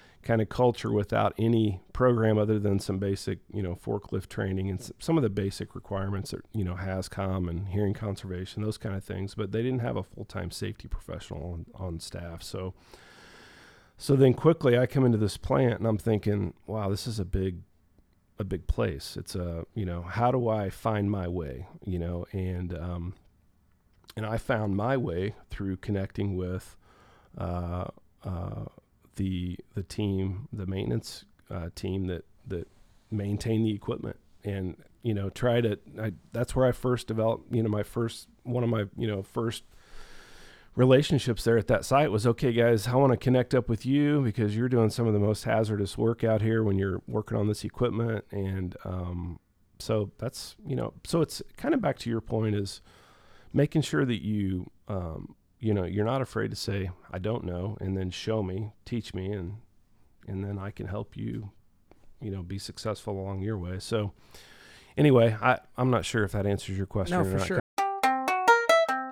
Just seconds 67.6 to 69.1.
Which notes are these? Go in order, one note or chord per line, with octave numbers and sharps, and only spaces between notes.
G4
C4
F#4
A#4
E5
C4